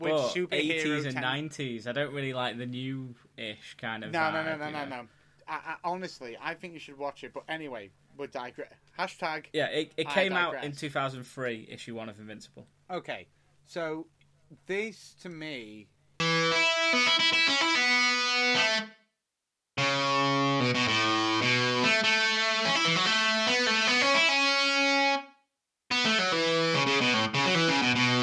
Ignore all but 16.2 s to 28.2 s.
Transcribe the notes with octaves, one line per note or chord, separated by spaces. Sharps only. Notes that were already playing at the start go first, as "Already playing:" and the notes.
Already playing: E3
E4
B3
E4
E4
E4
C#4
E4
B3
A3
C#3
B2
B2
A2
B2
A3
A3
C#4
E4
E3
F#3
A3
B3
A3
B3
C#4
E4
C#4
B3
A3
F#3
E3
C#3
C#3
B2
A2
C#3
F#3
E3
C#3
B2
B2